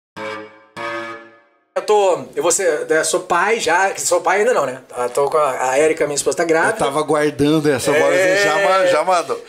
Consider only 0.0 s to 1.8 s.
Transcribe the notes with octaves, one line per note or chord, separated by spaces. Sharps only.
G#2
A2